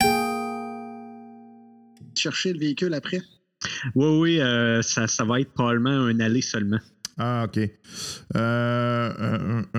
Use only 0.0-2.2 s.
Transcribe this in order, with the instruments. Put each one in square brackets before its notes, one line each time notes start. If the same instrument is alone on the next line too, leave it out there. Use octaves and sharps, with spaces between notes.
[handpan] A#3 G#4 [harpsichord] G5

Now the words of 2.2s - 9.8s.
chercher le véhicule après. Oui, oui, euh, ça, ça va être probablement un aller seulement. Ah, OK. Euh, euh,